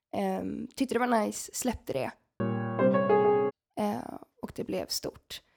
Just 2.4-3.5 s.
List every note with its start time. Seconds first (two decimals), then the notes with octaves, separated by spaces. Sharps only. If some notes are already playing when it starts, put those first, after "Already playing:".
Already playing: A#2 G3 C#5
2.79 C3 G3 C5
2.94 C#5
3.09 G#4
3.25 G#4